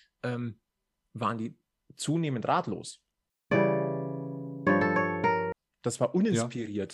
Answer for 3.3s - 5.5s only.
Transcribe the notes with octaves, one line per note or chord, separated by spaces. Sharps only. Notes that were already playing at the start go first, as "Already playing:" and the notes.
C#3 E3 G3 D5
G2 F3 C#5
A4
C#5
A#4